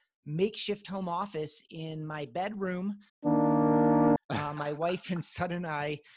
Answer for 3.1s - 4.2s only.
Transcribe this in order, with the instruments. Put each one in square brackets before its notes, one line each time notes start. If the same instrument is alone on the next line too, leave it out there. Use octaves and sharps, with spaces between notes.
[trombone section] D#3 A#3 D4